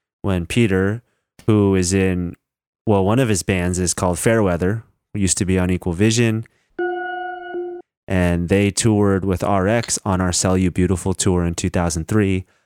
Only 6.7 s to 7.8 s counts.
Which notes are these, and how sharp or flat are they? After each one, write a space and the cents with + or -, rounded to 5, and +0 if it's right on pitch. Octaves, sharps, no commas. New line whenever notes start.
F4 +15 F#5 -25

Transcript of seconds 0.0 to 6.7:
when Peter, who is in, well, one of his bands is called Fairweather, used to be on Equal Vision,